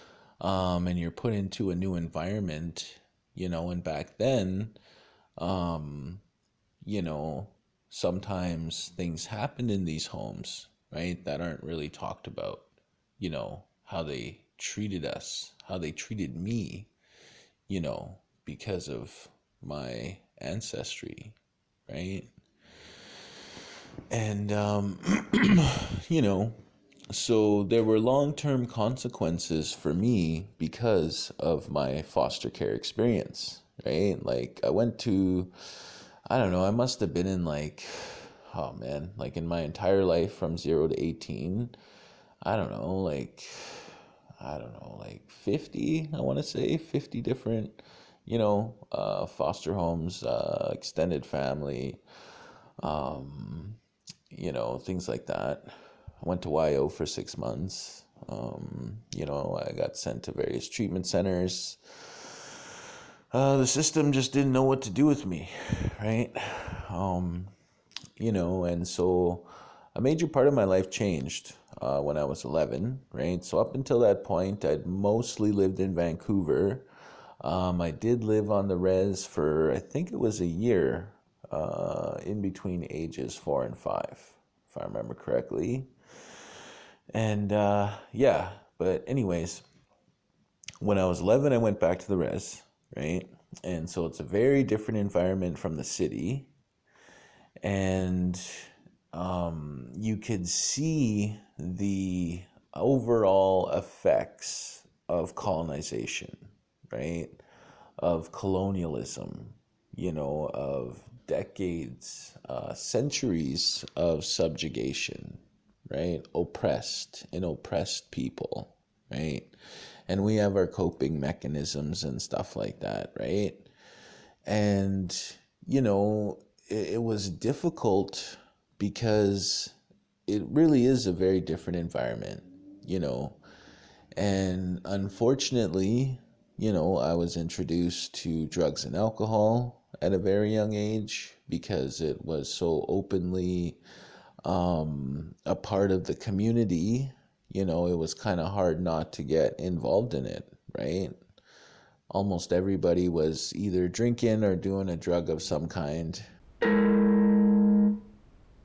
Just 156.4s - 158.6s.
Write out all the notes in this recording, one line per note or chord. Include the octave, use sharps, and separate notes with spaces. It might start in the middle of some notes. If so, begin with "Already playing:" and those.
G#3 E4 A4 A#4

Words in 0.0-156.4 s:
um, and you're put into a new environment, you know, and back then, um, you know, sometimes things happen in these homes, right, that aren't really talked about, you know, how they treated us, how they treated me, you know, because of my ancestry, right? And, um, you know, so there were long term consequences for me because of my foster care experience, right? Like, I went to, I don't know, I must have been in like, oh man, like in my entire life from zero to 18, I don't know, like, I don't know, like 50, I want to say 50 different, you know, uh, foster homes, uh, extended family, um, you know, things like that. I went to YO for six months. Um, you know, I got sent to various treatment centers. Uh, the system just didn't know what to do with me, right? Um, you know, and so a major part of my life changed uh, when I was 11, right? So up until that point, I'd mostly lived in Vancouver. Um, I did live on the res for, I think it was a year uh, in between ages four and five, if I remember correctly. And uh, yeah, but anyways, when I was 11, I went back to the res, right? And so it's a very different environment from the city. And um, you could see the overall effects of colonization, right? Of colonialism, you know, of decades, uh, centuries of subjugation, right? Oppressed and oppressed people, right? And we have our coping mechanisms and stuff like that, right? And, you know, it, it was difficult because it really is a very different environment, you know. And unfortunately, you know, I was introduced to drugs and alcohol at a very young age because it was so openly um, a part of the community. You know, it was kind of hard not to get involved in it, right? Almost everybody was either drinking or doing a drug of some kind